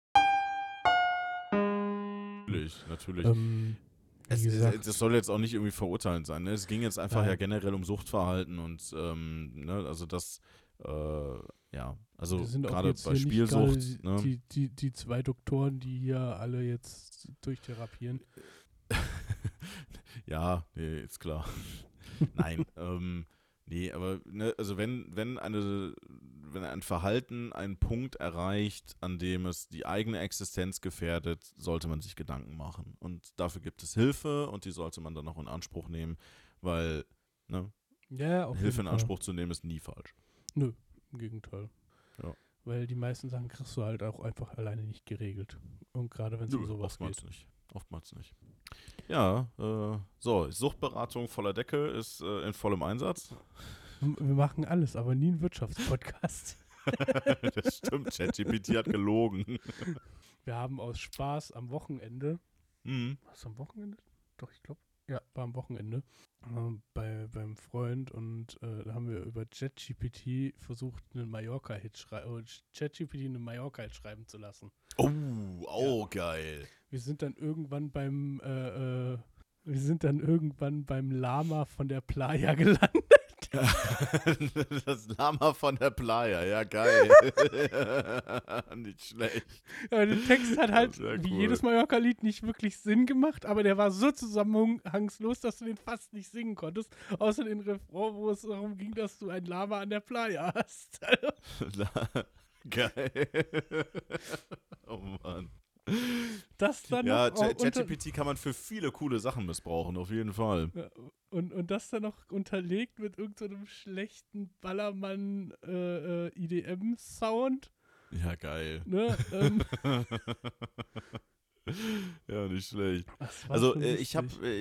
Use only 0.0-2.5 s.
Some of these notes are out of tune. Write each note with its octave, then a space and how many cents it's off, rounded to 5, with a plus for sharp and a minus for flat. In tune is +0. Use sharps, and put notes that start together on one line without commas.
G5 +15
F5 +45
G#3 -35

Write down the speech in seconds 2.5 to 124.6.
natürlich, natürlich. Ähm, Es, gesagt, es, das soll jetzt auch nicht irgendwie verurteilend sein. Ne? Es ging jetzt einfach Nein. ja generell um Suchtverhalten und ähm, ne, also das, äh, ja, also gerade bei Spielsucht. Ne? die, die, die zwei Doktoren, die hier alle jetzt durchtherapieren. Ja, nee, ist klar. Nein, ähm, nee, aber ne, also wenn, wenn eine, wenn ein Verhalten einen Punkt erreicht, an dem es die eigene Existenz gefährdet, sollte man sich Gedanken machen. Und dafür gibt es Hilfe und die sollte man dann auch in Anspruch nehmen, weil ne, Ja, Hilfe in. Anspruch zu nehmen ist nie falsch. Nö, im Gegenteil. Ja. Weil die meisten Sachen kriegst du halt auch einfach alleine nicht geregelt. Und gerade wenn es um sowas geht. nicht. Oftmals nicht. Ja, äh, so, Suchtberatung voller Decke ist äh, in vollem Einsatz. Wir machen alles, aber nie einen Wirtschaftspodcast. das stimmt, ChatGPT hat gelogen. Wir haben aus Spaß am Wochenende, Mhm. was am Wochenende? Doch, ich glaube, ja, war am Wochenende, ähm, bei, beim Freund und äh, da haben wir über ChatGPT versucht, einen Mallorca-Hit schrei- oh, ChatGPT einen Mallorca-Hit schreiben zu lassen. Oh, oh, geil. Wir sind dann irgendwann beim, äh, äh, wir sind dann irgendwann beim Lama von der Playa gelandet. das Lama von der Playa, ja, geil. Nicht schlecht. Aber der Text hat halt, Sehr wie cool. jedes Mallorca-Lied, nicht wirklich Sinn gemacht, aber der war so zusammenhangslos, dass du den fast nicht singen konntest. Außer den Refrain, wo es darum ging, dass du ein Lama an der Playa hast. geil. oh Mann. Das dann Ja, ChatGPT kann man für viele coole Sachen missbrauchen, auf jeden Fall. Ja, und, und das dann noch unterlegt mit irgendeinem schlechten Ballermann äh, äh. Ja, geil. Ne? ähm, Ja, nicht schlecht. Also äh, ich habe lustig.